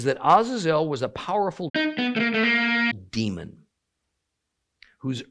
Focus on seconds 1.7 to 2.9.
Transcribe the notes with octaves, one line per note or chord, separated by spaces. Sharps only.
D#4
B3
A3
A#3
A3
A#3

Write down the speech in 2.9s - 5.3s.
demon whose